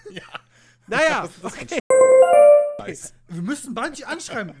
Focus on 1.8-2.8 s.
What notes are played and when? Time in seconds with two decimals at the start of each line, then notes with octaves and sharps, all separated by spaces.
1.90 C5
2.01 C5
2.12 C5
2.22 F5
2.33 D5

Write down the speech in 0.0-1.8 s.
Ja. Naja, Das ist ein okay.